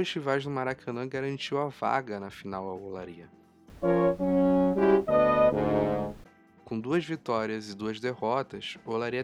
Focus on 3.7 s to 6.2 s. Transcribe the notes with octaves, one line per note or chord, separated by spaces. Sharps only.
F3 C#4 F4 A#4 C#5
F#3 C#4
G3 G#3 C#4 E4 F#4 G4
D2 B3 D4 B4 D#5
D2 G#2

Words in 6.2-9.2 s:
Com duas vitórias e duas derrotas, o Olaria